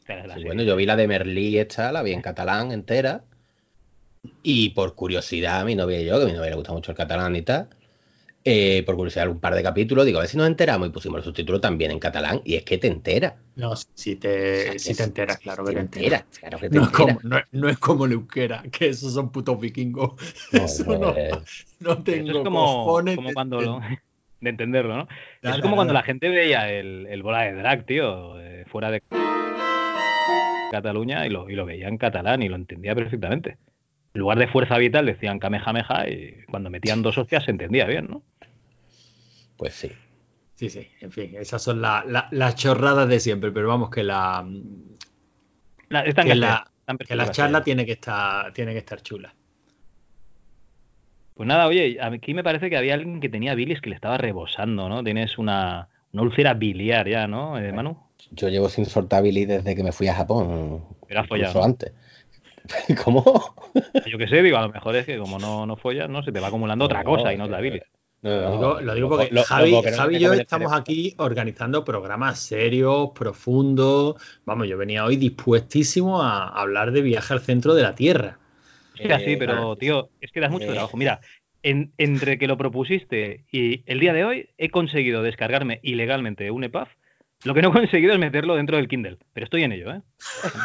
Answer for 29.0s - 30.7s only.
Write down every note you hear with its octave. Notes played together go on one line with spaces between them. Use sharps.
A3 D#4 F4 A#4
E4 C5
D#5 A#5 B5
F4 F5 F#5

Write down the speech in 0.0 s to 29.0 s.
bueno, yo vi la de Merlí esta, la vi en catalán entera. Y por curiosidad, a mi novia y yo, que a mi novia le gusta mucho el catalán y tal, eh, por curiosidad, un par de capítulos, digo, a ver si nos enteramos y pusimos el subtítulo también en catalán y es que te entera. No, si te, si te enteras, claro que te enteras. Claro que te no, es como, no, es como el euskera, que esos son putos vikingos. No, Eso no, no, tengo es como, como cuando lo, de entenderlo, ¿no? es como cuando la gente veía el, el, bola de drag, tío, eh, fuera de